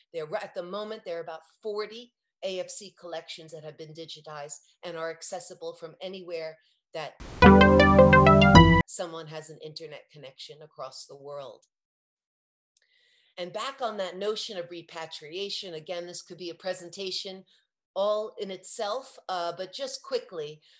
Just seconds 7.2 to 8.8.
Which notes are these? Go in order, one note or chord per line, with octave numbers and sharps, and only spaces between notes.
E2 D3 G3 B4
C5
D5
C5
C5
E5
F5
G1 F2 E3 B5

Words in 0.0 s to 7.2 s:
There at the moment, there are about 40 AFC collections that have been digitized and are accessible from anywhere that